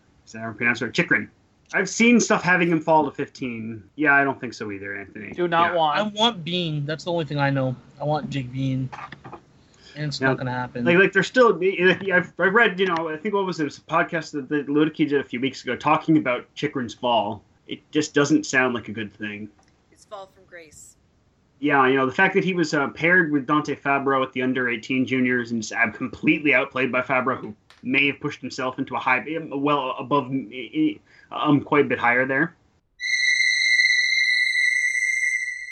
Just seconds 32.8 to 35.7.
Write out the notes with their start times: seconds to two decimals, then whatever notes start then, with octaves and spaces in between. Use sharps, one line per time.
32.98 B6 C7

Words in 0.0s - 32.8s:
Is that how I pronounce it? Chychrun. I've seen stuff having him fall to 15. Yeah, I don't think so either, Anthony. Do not Yeah. I want. want Bean. That's the only thing I know. I want Jake Bean, and it's Yeah. not gonna happen. Like, like, there's still. I've, I've read, you know, I think what was it? It was a podcast that, that Luedeke did a few weeks ago talking about Chychrun's fall. It just doesn't sound like a good thing. His fall from grace. Yeah, you know, the fact that he was uh, paired with Dante Fabbro at the under 18 juniors and just completely outplayed by Fabbro, who may have pushed himself into a high, well above, um, quite a bit higher there.